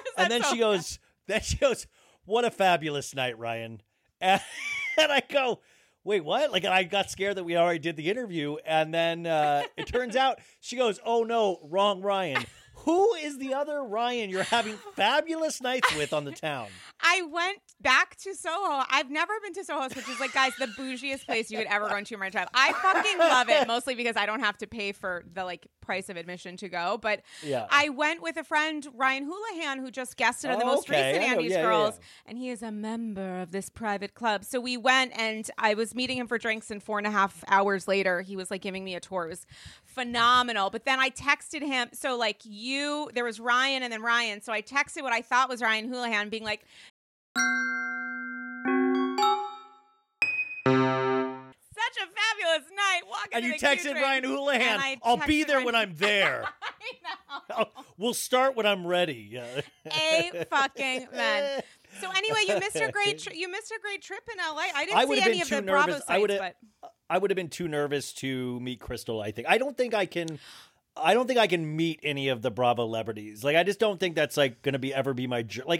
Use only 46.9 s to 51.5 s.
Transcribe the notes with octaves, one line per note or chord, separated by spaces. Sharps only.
B3 F6 G6 C7
C4 F#4
C#6
G4 G#5 E6
D#7
C3